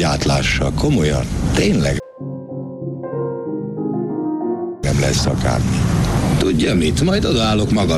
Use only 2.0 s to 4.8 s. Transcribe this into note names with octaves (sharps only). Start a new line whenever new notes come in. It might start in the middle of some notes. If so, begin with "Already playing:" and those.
Already playing: C5
C#3 F#3 C4
C#3 F#3 C4 C5
C#3 F3 C4
C5
C#3 F3 C4 A#4
C3 D#3 G#3 C4
C3 D#3 G#3 C4 G#4
F4
A#2 F#3 A#3 D#4
D#4
A#2 F#3 A#3 F4
F#4
F4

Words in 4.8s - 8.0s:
nem lesz akármi. Tudja mit, majd odaállok maga